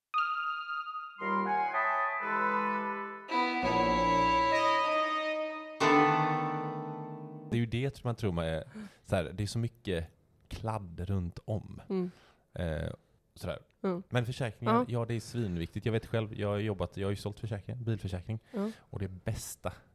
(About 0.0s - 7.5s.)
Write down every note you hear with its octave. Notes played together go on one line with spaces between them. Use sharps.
D#6 F6
D#2 G3 F4 A#4 C6
F#5 G#5
C#5 E5 G5 A5 B5 D#6
E3 G#3 G4 A4 B4
B3 E4
A#1 E4 C#5
D#5
D#4
D3 D#3 A3 B3 A4 B4